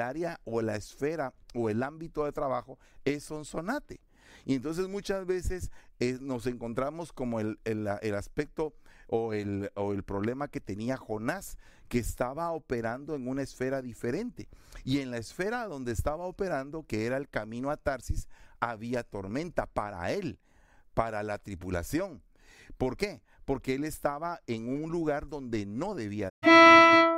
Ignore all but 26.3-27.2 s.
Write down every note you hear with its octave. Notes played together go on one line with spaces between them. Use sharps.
E4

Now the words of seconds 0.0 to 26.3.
área o la esfera o el ámbito de trabajo es Sonsonate. Y entonces muchas veces eh, nos encontramos como el, aspecto o el, o el problema que tenía Jonás, que estaba operando en una esfera diferente. Y en la esfera donde estaba operando, que era el camino a Tarsis, había tormenta para él, para la tripulación. ¿Por qué? Porque él estaba en un lugar donde no debía